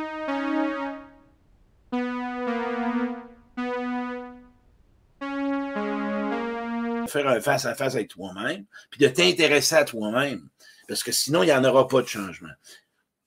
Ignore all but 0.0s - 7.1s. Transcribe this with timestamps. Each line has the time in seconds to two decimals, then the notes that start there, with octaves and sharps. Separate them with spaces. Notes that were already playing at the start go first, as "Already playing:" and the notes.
Already playing: D#4
0.28 C#4
1.92 B3
2.47 A#3
3.57 B3
5.21 C#4
5.75 G#3
6.31 A#3